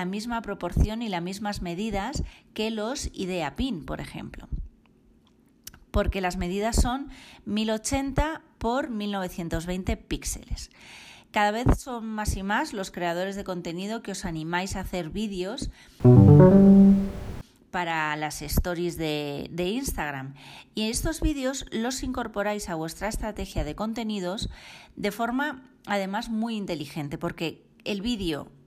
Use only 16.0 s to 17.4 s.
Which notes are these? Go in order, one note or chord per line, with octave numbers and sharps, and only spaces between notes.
B2
G2
D3
F#3
G3